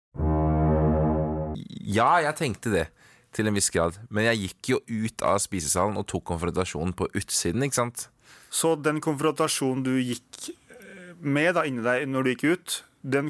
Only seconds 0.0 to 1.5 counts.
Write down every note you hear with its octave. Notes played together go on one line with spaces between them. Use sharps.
D#2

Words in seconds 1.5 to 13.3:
Ja, jeg tenkte det. Til en viss grad. Men jeg gikk jo ut av spisesalen og tok konfrontasjonen på utsiden, ikke sant? Så den konfrontasjonen du gikk eh, med da inni deg når du gikk ut, den